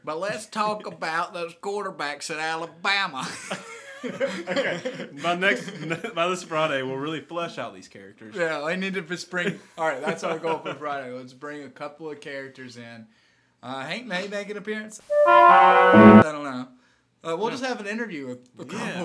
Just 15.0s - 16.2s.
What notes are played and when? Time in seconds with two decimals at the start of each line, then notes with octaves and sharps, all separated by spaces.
15.10 D5
15.27 F4 B5
15.49 F#3 G5
15.70 B4
15.93 A2 F#3 G#3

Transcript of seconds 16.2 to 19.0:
I don't know. Uh, we'll just have an interview with a couple Yeah.